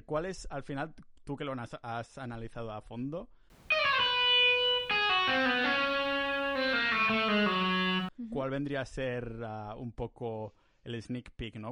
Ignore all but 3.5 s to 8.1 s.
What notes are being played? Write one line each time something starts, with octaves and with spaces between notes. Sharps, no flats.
D#5
D5
C#5
C5
B4
G#4
F#4
C4
B3
C#4
C4
A#3
A3
A3
G#3
F#3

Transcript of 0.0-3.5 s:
¿Cuál es, al final, tú que lo has, analizado a fondo,